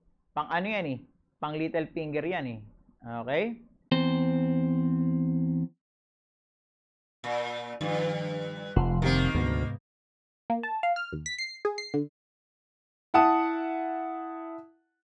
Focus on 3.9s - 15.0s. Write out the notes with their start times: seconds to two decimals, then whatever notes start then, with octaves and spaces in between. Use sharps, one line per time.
3.92 E2 C4 C5
7.24 A#2
7.81 G2 D#3 F3
8.76 F1 F3 F#5 C6
9.02 D#3 A#3 C4 G4 A#4
9.35 D2 G#2 C3 B3
10.50 A#3
10.63 A5
10.83 F5
10.96 F6
11.13 D#2
11.26 B6
11.38 C7
11.65 G#4
11.78 C7
11.94 D3
13.14 E4 F#5 A5 D#6